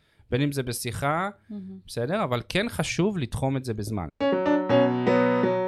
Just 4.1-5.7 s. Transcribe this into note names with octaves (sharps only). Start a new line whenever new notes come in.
C#4
F#3
D4
B2 C#4
F#3 B3
F#3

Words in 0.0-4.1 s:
בין אם זה בשיחה, בסדר? אבל כן חשוב לתחום את זה בזמן.